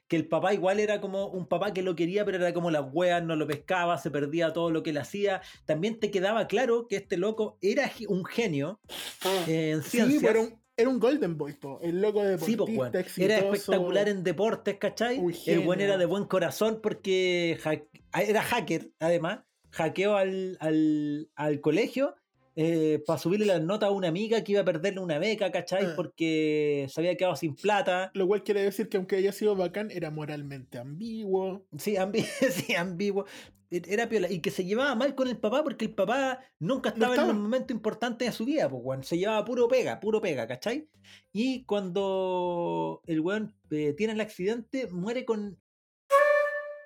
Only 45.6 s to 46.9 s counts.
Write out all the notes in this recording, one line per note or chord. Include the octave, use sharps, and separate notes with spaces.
C#5
D5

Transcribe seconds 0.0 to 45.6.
Que el papá igual era como un papá que lo quería, pero era como las weas, no lo pescaba, se perdía todo lo que le hacía. También te quedaba claro que este loco era un genio eh, en Sí, ciencias. pero era un, Golden Boy, po, el loco de Sí, pues, weón. exitoso. Era espectacular en deportes, ¿cachai? El buen era de buen corazón porque hack- era hacker, además. Hackeó al, al, al colegio para subirle las notas a una amiga que iba a perderle una beca, ¿cachai? Ah. Porque se había quedado sin plata. Lo cual quiere decir que aunque haya sido bacán, era moralmente ambiguo. Sí, ambi- sí, ambiguo. Era piola. Y que se llevaba mal con el papá porque el papá nunca No estaba, en estaba. un momento importante de su vida, pues, weón. Se llevaba puro pega, puro pega, ¿cachai? Y cuando el weón eh, tiene el accidente, muere con.